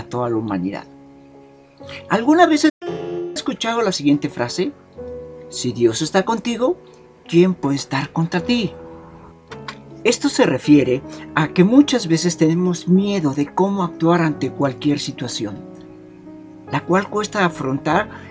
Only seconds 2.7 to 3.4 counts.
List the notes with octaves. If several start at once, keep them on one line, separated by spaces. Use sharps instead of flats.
F4
F2 C#3 E3 G4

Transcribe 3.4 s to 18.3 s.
escuchado la siguiente frase? Si Dios está contigo, ¿quién puede estar contra ti? Esto se refiere a que muchas veces tenemos miedo de cómo actuar ante cualquier situación, la cual cuesta afrontar